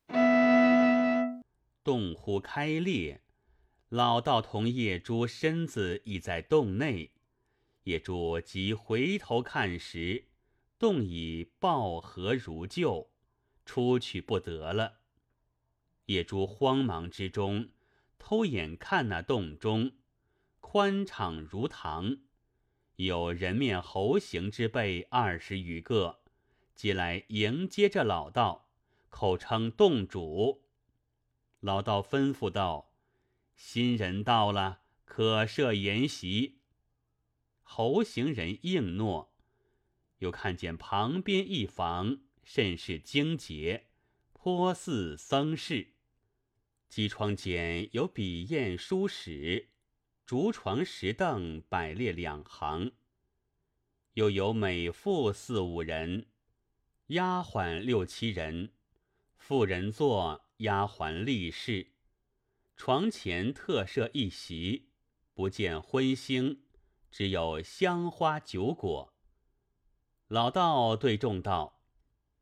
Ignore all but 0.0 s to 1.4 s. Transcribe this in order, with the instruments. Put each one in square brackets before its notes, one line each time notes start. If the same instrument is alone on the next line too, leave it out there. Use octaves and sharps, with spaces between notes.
[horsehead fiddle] B3 E5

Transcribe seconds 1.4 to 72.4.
洞忽开裂，老道同叶珠身子已在洞内，叶珠即回头看时，洞已抱合如旧，出去不得了。野猪慌忙之中。偷眼看那洞中，宽敞如堂，有人面猴形之辈二十余个，即来迎接着老道，口称洞主。老道吩咐道：“新人到了，可设筵席。”猴形人应诺。又看见旁边一房甚是精洁，颇似僧室。机窗间有笔砚书史，竹床石凳摆列两行，又有美妇四五人，丫鬟六七人，妇人坐，丫鬟立侍。床前特设一席，不见荤腥，只有香花酒果。老道对众道